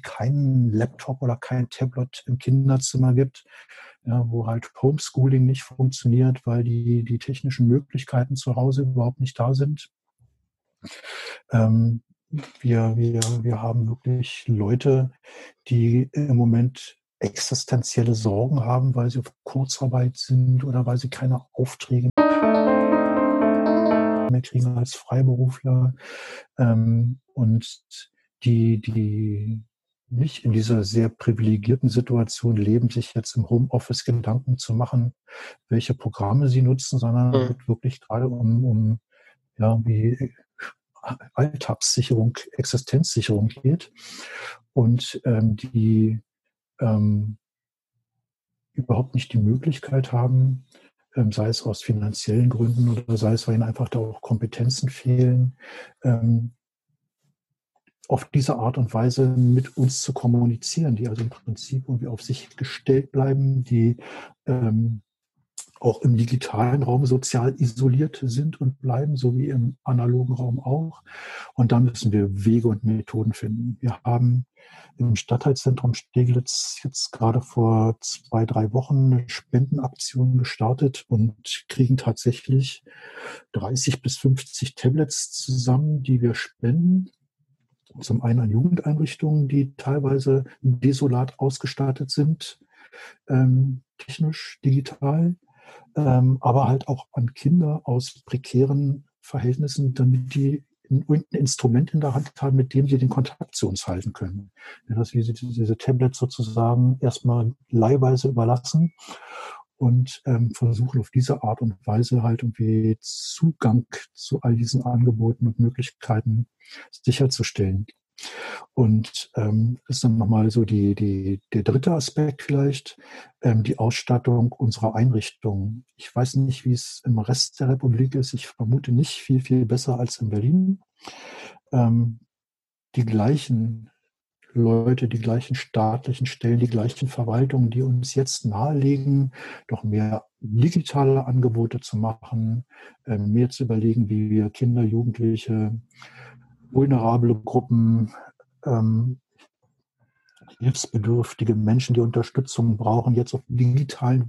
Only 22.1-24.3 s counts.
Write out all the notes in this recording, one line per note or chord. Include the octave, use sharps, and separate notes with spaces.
D4 D#4
A3
D4
C4
D#4
C4
A3
A3 D#4
E4
D#4
A3